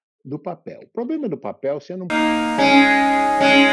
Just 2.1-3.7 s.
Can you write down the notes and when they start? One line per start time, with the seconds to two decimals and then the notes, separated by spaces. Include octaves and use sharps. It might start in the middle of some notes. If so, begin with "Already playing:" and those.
Already playing: A#3 D#4
2.58 G#3 C#4
3.40 G#3 C#4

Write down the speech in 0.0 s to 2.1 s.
do papel. O problema do papel, você não